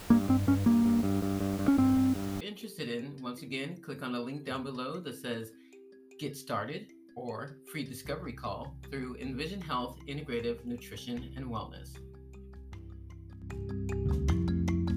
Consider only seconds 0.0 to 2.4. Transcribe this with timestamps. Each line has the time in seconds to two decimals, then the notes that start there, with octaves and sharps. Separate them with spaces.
0.10 G2 A#3
0.29 G2 C4
0.47 G2 C#4
0.66 G2 A#3
0.85 G2
1.03 G2
1.22 G2
1.40 G2
1.59 G2
1.68 C#4
1.78 G2 C4
1.97 G2
2.15 G2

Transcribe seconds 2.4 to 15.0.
interested in, once again, click on the link down below that says Get Started or Free Discovery Call through Envision Health Integrative Nutrition and Wellness.